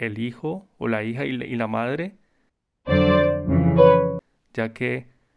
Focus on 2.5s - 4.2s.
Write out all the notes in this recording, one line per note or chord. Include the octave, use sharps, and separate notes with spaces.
F2 D3 F#3 C5 D5
F2 C#3 E3
B4 C#5